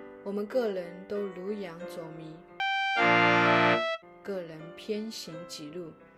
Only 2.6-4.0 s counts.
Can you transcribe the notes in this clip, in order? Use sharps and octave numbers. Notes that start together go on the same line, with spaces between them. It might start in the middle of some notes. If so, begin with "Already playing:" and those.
Already playing: G5
A#2 F3 A#3 D4 F5
E5